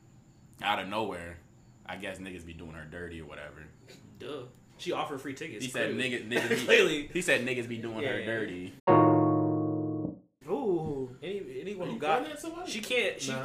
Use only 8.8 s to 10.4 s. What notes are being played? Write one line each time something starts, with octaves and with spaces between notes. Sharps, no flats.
A2 D#3 F4 F#4 C#5 A#5